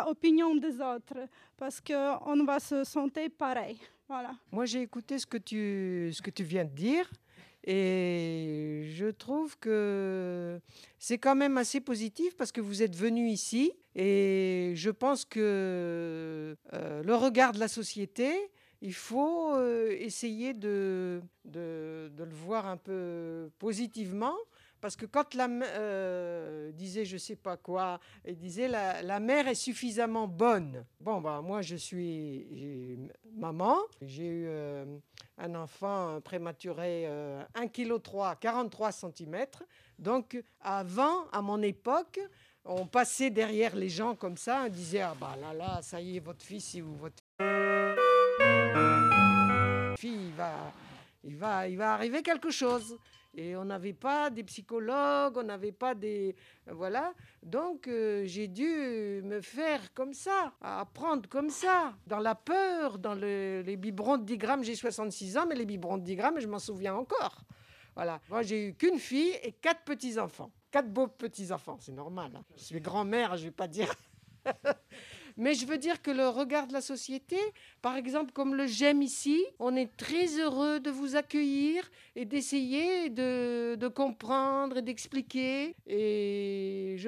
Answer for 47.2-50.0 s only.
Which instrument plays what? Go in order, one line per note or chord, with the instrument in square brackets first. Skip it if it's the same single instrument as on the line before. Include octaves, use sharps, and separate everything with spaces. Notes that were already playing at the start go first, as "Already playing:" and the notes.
[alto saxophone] G3 [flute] D#5
[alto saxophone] B4 [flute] D6
[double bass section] A2 A#3 [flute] C5 [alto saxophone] C#5
[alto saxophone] D#3 [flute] E6
[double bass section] G2 [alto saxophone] G#5
[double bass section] G2 [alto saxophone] B3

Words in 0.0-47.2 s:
l'opinion des autres, parce qu'on va se sentir pareil. Voilà. Moi, j'ai écouté ce que, tu, ce que tu viens de dire. Et je trouve que c'est quand même assez positif parce que vous êtes venu ici et je pense que euh, le regard de la société, il faut euh, essayer de, de, le voir un peu positivement parce que quand la euh, disait je sais pas quoi, et disait la, la mère est suffisamment bonne. Bon, bah, moi je suis maman, j'ai eu euh, un enfant prématuré 1 kg 3, 43 cm. Donc avant, à mon époque, on passait derrière les gens comme ça, on disait ah bah là là, ça y est, votre fils votre